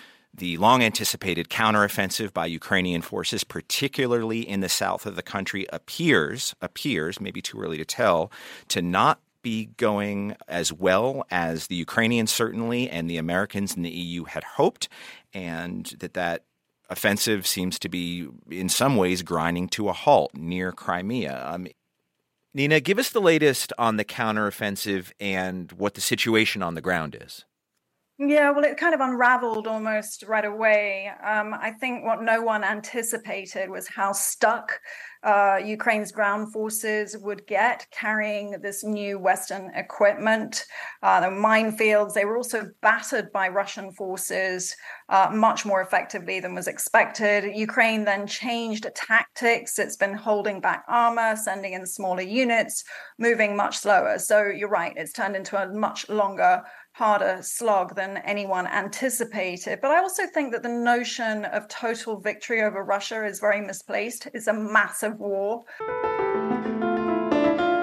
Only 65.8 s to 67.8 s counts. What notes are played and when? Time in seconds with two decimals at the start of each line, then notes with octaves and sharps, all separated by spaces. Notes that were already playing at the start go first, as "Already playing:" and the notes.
Already playing: A4
65.88 B4
66.04 A4
66.19 G4
66.34 A3
66.50 B3
66.65 A3
66.82 F4
66.97 F4
67.08 E4
67.32 D4
67.44 E4
67.58 F4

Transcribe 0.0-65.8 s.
the long anticipated counteroffensive by Ukrainian forces, particularly in the south of the country, appears, appears, maybe too early to tell, to not be going as well as the Ukrainians certainly and the Americans and the EU had hoped, and that that offensive seems to be, in some ways, grinding to a halt near Crimea. Um, Nina, give us the latest on the counteroffensive and what the situation on the ground is. Yeah, well, it kind of unraveled almost right away. Um, I think what no one anticipated was how stuck uh, Ukraine's ground forces would get carrying this new Western equipment. Uh, the minefields, they were also battered by Russian forces uh, much more effectively than was expected. Ukraine then changed tactics. It's been holding back armor, sending in smaller units, moving much slower. So you're right, it's turned into a much longer harder slog than anyone anticipated. But I also think that the notion of total victory over Russia is very misplaced. It's a massive war,